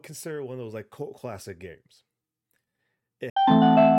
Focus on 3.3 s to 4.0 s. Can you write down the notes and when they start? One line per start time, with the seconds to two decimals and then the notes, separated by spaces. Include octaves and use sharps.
3.36 G5
3.47 E3 A3 C4 A5
3.62 F#5
3.77 E5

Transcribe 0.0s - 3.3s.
consider one of those like cult classic games. It